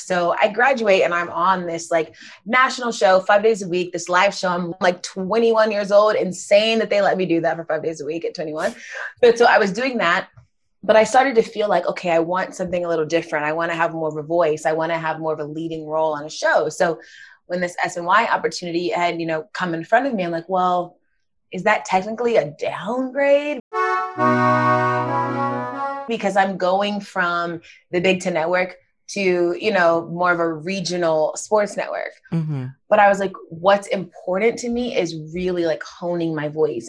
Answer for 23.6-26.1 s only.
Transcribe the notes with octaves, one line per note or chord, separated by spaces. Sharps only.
F#4 A4
B2 D#4 F#4
C#4 E4
C#4
B3
C#4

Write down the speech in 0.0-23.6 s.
So I graduate and I'm on this like national show five days a week, this live show. I'm like 21 years old, insane that they let me do that for five days a week at 21. But so I was doing that but I started to feel like, okay, I want something a little different. I want to have more of a voice. I want to have more of a leading role on a show. So when this SNY opportunity had, you know, come in front of me, I'm like, well, is that technically a downgrade?